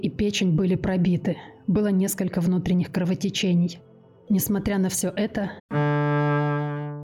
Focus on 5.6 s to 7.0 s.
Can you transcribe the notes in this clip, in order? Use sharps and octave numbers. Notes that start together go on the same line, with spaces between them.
D3